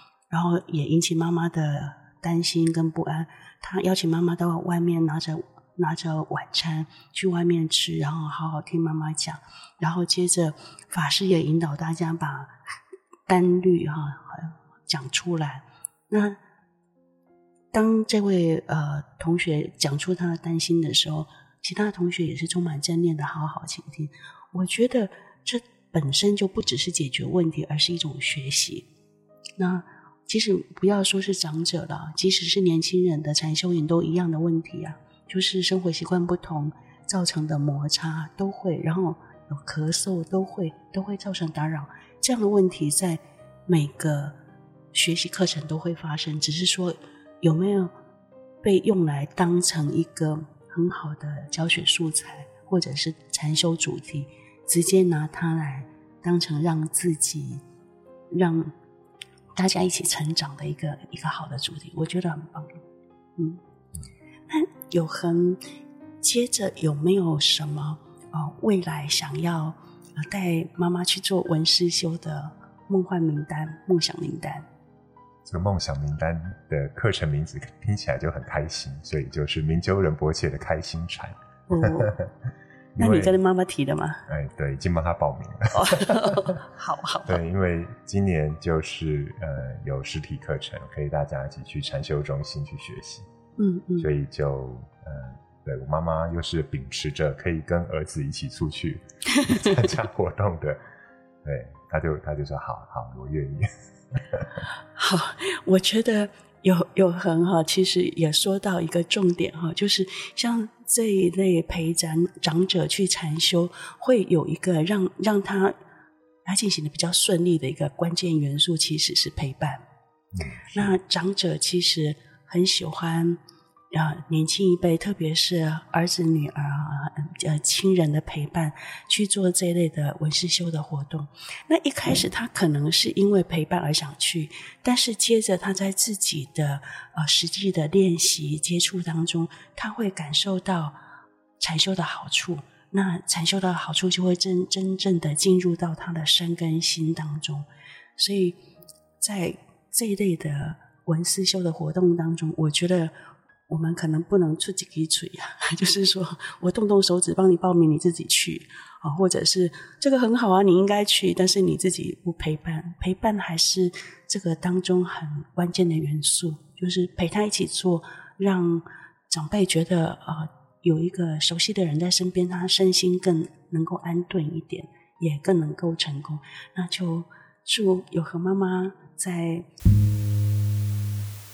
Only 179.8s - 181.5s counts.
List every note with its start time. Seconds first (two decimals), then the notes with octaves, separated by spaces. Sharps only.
179.85 G#2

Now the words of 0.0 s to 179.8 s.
然后也引起妈妈的担心跟不安。他邀请妈妈到外面拿着拿着晚餐去外面吃，然后好好听妈妈讲。然后接着法师也引导大家把单律哈讲出来。那当这位呃同学讲出他的担心的时候，其他同学也是充满正念的，好好倾听。我觉得这本身就不只是解决问题，而是一种学习。那其实不要说是长者了，即使是年轻人的禅修营都一样的问题啊，就是生活习惯不同造成的摩擦都会，然后有咳嗽都会都会造成打扰。这样的问题在每个学习课程都会发生，只是说有没有被用来当成一个很好的教学素材，或者是禅修主题。直接拿它来当成让自己、让大家一起成长的一个一个好的主题，我觉得很棒。嗯，那有恒接着有没有什么啊、呃？未来想要带妈妈去做文思修的梦幻名单、梦想名单？这个梦想名单的课程名字听起来就很开心，所以就是明鸠仁波切的开心禅。哦那你跟妈妈提的吗？哎，对，已经帮她报名了。好好。对，因为今年就是呃有实体课程，可以大家一起去禅修中心去学习。嗯嗯。所以就呃，对我妈妈又是秉持着可以跟儿子一起出去参加活动的，对，他就他就说好好，我愿意。好，我觉得。有有恒哈，其实也说到一个重点哈，就是像这一类陪长长者去禅修，会有一个让让他来进行的比较顺利的一个关键元素，其实是陪伴。嗯，那长者其实很喜欢。啊，年轻一辈，特别是儿子、女儿啊，呃，亲人的陪伴，去做这一类的文思修的活动。那一开始他可能是因为陪伴而想去，但是接着他在自己的呃实际的练习接触当中，他会感受到禅修的好处。那禅修的好处就会真真正的进入到他的身跟心当中。所以在这一类的文思修的活动当中，我觉得。我们可能不能出几滴嘴呀，就是说我动动手指帮你报名，你自己去啊，或者是这个很好啊，你应该去，但是你自己不陪伴，陪伴还是这个当中很关键的元素，就是陪他一起做，让长辈觉得啊、呃，有一个熟悉的人在身边，他身心更能够安顿一点，也更能够成功。那就祝有和妈妈在